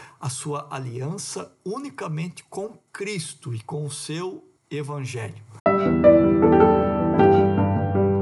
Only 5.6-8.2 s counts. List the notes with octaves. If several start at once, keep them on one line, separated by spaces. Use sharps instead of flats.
G3 E5
E2
E3 D5
G3
E2 A4
G4
G3 A4
G3
E3
E4
G2 G4
G3
G2
G2
G3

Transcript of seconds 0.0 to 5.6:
a sua aliança unicamente com Cristo e com o seu evangelho.